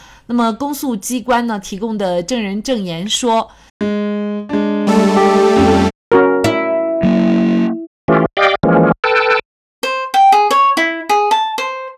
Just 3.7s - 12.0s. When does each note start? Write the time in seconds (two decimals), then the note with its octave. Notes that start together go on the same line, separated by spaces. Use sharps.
3.81 G#3
4.49 G#3 D4
4.87 G3 A3 A4
5.17 G4
5.56 F2 C#4 G5
6.12 C#4 F#4 A#4
6.44 E4
7.03 F#3 A#3
8.08 E3 A3 C#4 F4 G4
8.37 G4 D5 D#5 F5 G5
8.63 E3 F3 G#3 A#3 C#4
9.04 A4 B4 G5 A5
9.83 C5
10.14 G5
10.32 G#4
10.51 C#5
10.77 E4
11.09 G#4
11.31 A5
11.58 C5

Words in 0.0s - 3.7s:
那么公诉机关呢提供的证人证言说，